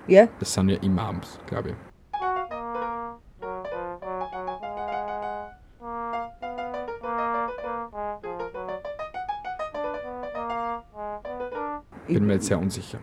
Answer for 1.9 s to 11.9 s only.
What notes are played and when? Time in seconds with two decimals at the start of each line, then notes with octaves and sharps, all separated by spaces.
2.13 G#5
2.21 F#4 F#5
2.36 F5
2.51 A#3 D#5
2.75 B4
2.81 A#4
3.42 F#3 A#4
3.65 D5
3.72 F3 B4
4.02 F#3 D5
4.21 G#5
4.32 F#3 F#5
4.47 G#5
4.62 G#3 F5
4.77 F#5
4.88 F5
4.92 F#5
5.08 F#5
5.22 F#5
5.82 A#3
6.13 F5
6.42 B3 F5
6.58 F5
6.74 D5
6.88 A#4
7.03 A#3 B4
7.18 D#5
7.34 D5
7.48 B4
7.58 D5
7.64 A#3 B4
7.94 G#3
8.23 F3 G#4
8.39 A#4
8.54 F#3 B4
8.68 D5
8.85 D5
8.99 D#5
9.14 F#5
9.29 G#5
9.45 F#5
9.59 D#5
9.74 D4 D5
9.84 B4
9.94 D5
10.04 B3
10.23 D5
10.34 A#3 D#5
10.50 F5
10.95 G#3
11.25 B3 D5
11.40 B4
11.52 B4
11.55 D4 A#4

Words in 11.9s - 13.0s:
Bin mir jetzt sehr unsicher.